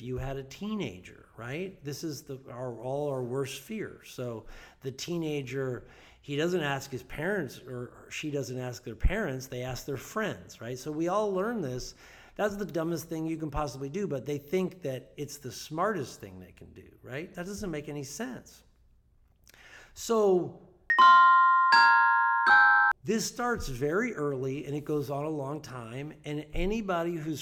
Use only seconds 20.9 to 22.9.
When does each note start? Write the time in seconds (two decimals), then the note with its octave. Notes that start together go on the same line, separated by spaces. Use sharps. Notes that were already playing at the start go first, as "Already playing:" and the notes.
Already playing: A#6
20.99 C6 F6
21.72 A#5 F6 G#6
22.47 G#5 E6 G6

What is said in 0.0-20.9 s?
you had a teenager, right? This is the our, all our worst fear. So the teenager, he doesn't ask his parents or she doesn't ask their parents, they ask their friends, right? So we all learn this. That's the dumbest thing you can possibly do, but they think that it's the smartest thing they can do, right? That doesn't make any sense. So